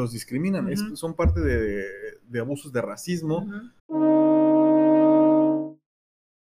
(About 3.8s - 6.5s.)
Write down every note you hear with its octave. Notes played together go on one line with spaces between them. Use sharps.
D3 C4 D#4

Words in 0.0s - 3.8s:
los discriminan. Es- son parte de, de abusos de racismo.